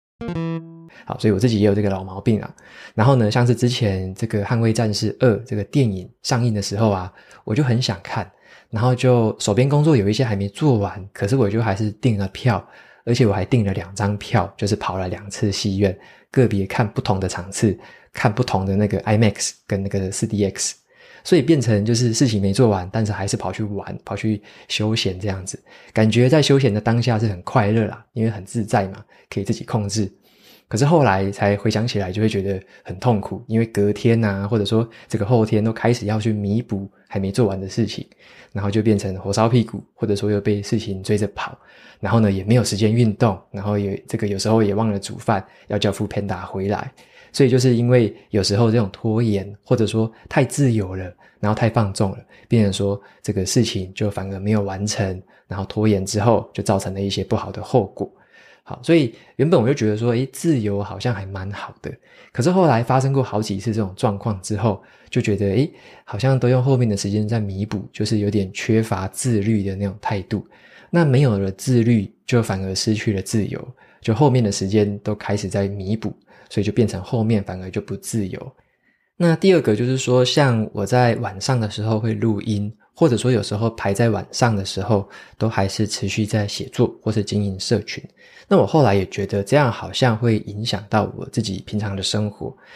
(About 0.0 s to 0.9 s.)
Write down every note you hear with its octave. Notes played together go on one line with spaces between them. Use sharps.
A#3
F3
E3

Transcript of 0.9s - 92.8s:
好，所以我自己也有这个老毛病啊。然后呢，像是之前这个《捍卫战士二》这个电影上映的时候啊，我就很想看，然后就手边工作有一些还没做完，可是我就还是订了票。而且我还订了两张票，就是跑了两次戏院，个别看不同的场次，看不同的那个 IMAX 跟那个 4DX，所以变成就是事情没做完，但是还是跑去玩，跑去休闲这样子，感觉在休闲的当下是很快乐啦，因为很自在嘛，可以自己控制。可是后来才回想起来，就会觉得很痛苦，因为隔天啊，或者说这个后天都开始要去弥补还没做完的事情，然后就变成火烧屁股，或者说又被事情追着跑。然后呢，也没有时间运动，然后也这个有时候也忘了煮饭，要叫副 panda 回来，所以就是因为有时候这种拖延，或者说太自由了，然后太放纵了，变成说这个事情就反而没有完成，然后拖延之后就造成了一些不好的后果。好，所以原本我就觉得说，诶，自由好像还蛮好的，可是后来发生过好几次这种状况之后，就觉得诶，好像都用后面的时间在弥补，就是有点缺乏自律的那种态度。那没有了自律，就反而失去了自由，就后面的时间都开始在弥补，所以就变成后面反而就不自由。那第二个就是说，像我在晚上的时候会录音，或者说有时候排在晚上的时候，都还是持续在写作或是经营社群。那我后来也觉得这样好像会影响到我自己平常的生活，